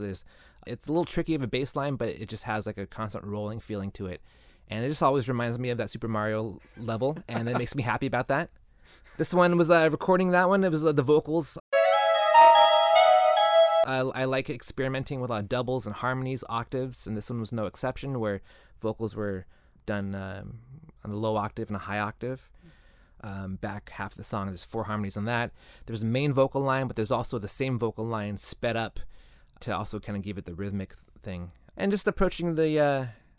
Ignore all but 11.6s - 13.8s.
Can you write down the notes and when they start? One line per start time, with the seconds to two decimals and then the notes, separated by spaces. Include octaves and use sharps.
11.73 C#5 E5
11.85 F#5
11.93 G#5
12.14 D#5 G#5
12.34 A#5
12.55 G#5
12.96 F#5
13.36 E5 G#5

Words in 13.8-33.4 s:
I, I like experimenting with a doubles and harmonies, octaves, and this one was no exception, where vocals were done um, on the low octave and a high octave. Um, back half of the song, there's four harmonies on that. There's a main vocal line, but there's also the same vocal line sped up to also kind of give it the rhythmic thing, and just approaching the uh,